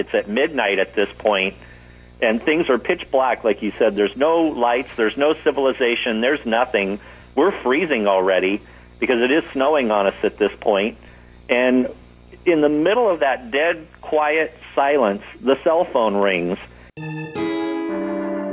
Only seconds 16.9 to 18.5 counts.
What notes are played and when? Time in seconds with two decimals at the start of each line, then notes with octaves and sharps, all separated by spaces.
16.97 D#3 A5
17.35 C#4 E4 G#4
17.89 G3 D4 F4